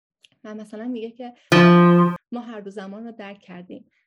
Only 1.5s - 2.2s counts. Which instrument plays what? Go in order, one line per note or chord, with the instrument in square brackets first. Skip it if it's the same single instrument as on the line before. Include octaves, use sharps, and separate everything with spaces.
[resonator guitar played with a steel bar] F3